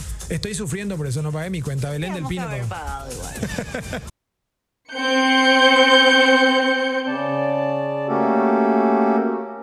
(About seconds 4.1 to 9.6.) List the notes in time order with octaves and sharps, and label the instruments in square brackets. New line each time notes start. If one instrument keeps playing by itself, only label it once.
[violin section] C4 G6 C#7
[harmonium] C#3 D5 A5
A3 A#3 C#4 F#4 G4 A4